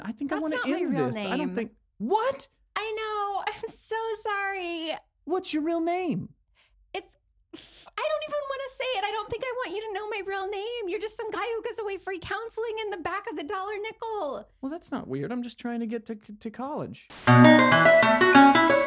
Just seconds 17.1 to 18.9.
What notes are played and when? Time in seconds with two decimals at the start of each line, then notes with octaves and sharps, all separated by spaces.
17.27 B2
17.44 D#4
17.59 C5
17.72 E3
17.85 E5
18.02 A3
18.21 F#4
18.35 C#4
18.55 E4
18.70 C#5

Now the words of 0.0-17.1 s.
I think I want to end this. I don't think. What? I know. I'm so sorry. What's your real name? It's. I don't even want to say it. I don't think I want you to know my real name. You're just some guy who gives away free counseling in the back of the dollar nickel. Well, that's not weird. I'm just trying to get to to college.